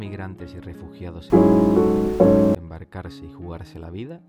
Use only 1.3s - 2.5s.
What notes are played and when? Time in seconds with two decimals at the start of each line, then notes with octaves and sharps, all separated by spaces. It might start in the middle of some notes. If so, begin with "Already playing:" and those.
1.32 G#2 F#3 C#4 E4 G#4
1.76 F#4 A4
2.20 G#2 F#3 C#4 A4 C#5